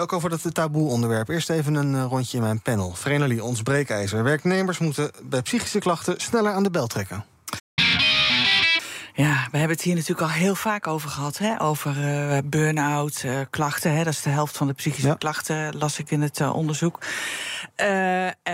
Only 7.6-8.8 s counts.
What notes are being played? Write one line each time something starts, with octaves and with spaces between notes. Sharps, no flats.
F2 A#3
C#4 D#5
B2
E4 G4
E4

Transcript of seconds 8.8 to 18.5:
Ja, we hebben het hier natuurlijk al heel vaak over gehad. Hè? Over uh, burn-out, uh, klachten. Hè? Dat is de helft van de psychische ja. klachten, las ik in het uh, onderzoek. en